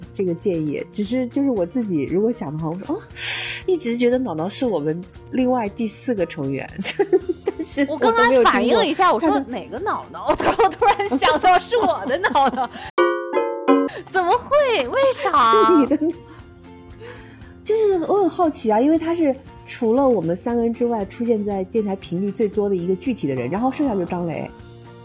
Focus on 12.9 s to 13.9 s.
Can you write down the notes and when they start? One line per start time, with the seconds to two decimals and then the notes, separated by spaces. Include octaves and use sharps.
12.98 F4 G#4 C5 C#6
13.33 D#4 F#4 A#4 C#5
13.68 C#4 F#4 A#4 C#5 C6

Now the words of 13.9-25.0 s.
怎么会？为啥？是 你的，就是我很好奇啊，因为他是除了我们三个人之外，出现在电台频率最多的一个具体的人，然后剩下就是张雷。